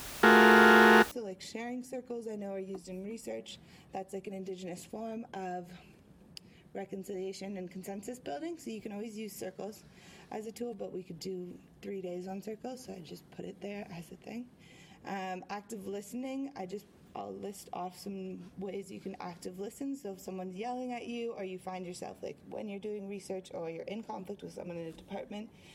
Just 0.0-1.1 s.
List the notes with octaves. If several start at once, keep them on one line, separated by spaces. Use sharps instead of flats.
A3 F4 F#4 G#4 A#4